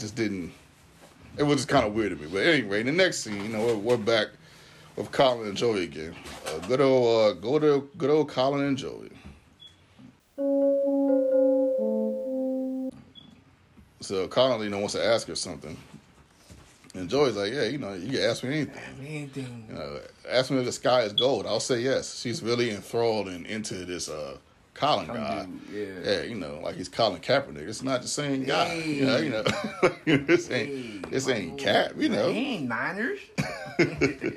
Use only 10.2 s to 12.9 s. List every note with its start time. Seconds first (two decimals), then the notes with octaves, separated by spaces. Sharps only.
10.38 C#4 C#5
10.61 C#5
10.85 C#4
11.08 C5
11.32 C#4 C5
11.79 A3
12.25 C4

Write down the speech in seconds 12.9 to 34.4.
So Colin, you know, wants to ask her something, and Joey's like, "Yeah, you know, you can ask me anything. I mean, anything. You know, ask me if the sky is gold. I'll say yes." She's really enthralled and into this uh, Colin Some guy. dude, Yeah, you know, like he's Colin Kaepernick. It's not the same guy. Hey. You know, you know, this ain't Hey, this ain't Cap. You know, He ain't Niners.